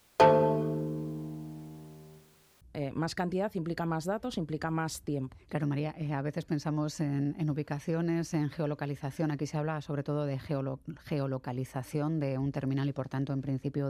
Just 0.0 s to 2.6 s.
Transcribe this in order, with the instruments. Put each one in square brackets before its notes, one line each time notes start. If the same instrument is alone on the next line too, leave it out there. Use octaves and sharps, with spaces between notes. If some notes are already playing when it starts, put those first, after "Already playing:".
[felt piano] D#2 D#3 [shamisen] A3 [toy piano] C5 [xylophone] A5